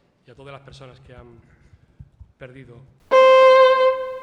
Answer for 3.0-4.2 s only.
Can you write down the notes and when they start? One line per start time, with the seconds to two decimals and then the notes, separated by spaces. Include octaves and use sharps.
3.11 C5